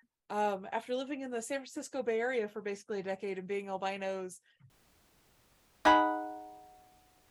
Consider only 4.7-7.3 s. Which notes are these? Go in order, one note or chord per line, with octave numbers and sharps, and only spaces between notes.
D#4 G#4 F#5 B5